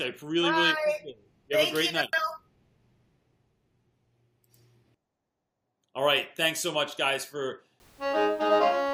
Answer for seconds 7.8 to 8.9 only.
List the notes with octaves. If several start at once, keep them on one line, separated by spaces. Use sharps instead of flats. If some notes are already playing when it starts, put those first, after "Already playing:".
C#4
D#4 G#4
D#4 G#4
D#4 G#4
C#4 F4
C#4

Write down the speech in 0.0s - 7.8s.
I really, really appreciate it. You have Thank a great you. night. All right, thanks so much, guys, for